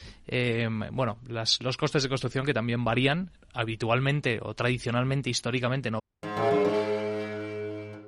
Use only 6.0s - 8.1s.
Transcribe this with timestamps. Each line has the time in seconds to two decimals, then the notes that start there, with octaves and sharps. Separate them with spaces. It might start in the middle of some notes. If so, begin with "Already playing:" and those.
6.23 G#2
6.37 A2
6.51 G2
6.65 G#2